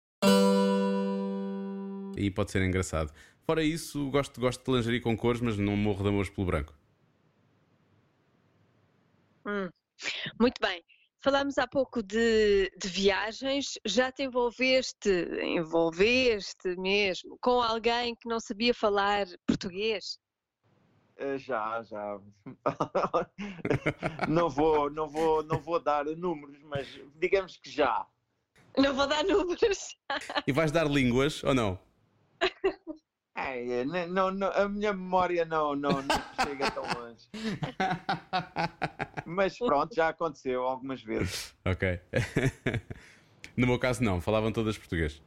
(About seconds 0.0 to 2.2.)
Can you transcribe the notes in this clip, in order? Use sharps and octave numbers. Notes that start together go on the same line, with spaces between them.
G3 B4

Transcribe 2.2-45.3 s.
e pode ser engraçado. Fora isso, gosto, gosto de lingerie com cores, mas não morro de amores pelo branco. Hum. Muito bem. Falámos há pouco de, de viagens. Já te envolveste, envolveste mesmo, com alguém que não sabia falar português? Eh, Já, já. não, vou, não, vou, não vou dar números, mas digamos que já. Não vou dar números. E vais dar línguas ou não? É, n- não, não, a minha memória não, não, não chega tão longe. Mas pronto, já aconteceu algumas vezes. Ok. No meu caso, não, falavam todas português.